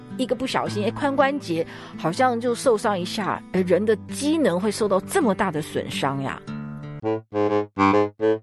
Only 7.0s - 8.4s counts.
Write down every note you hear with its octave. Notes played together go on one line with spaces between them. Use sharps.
A2
G#2
G#2
G2
G#2
A2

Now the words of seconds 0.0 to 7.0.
一个不小心，哎，髋关节好像就受伤一下，哎，人的机能会受到这么大的损伤呀？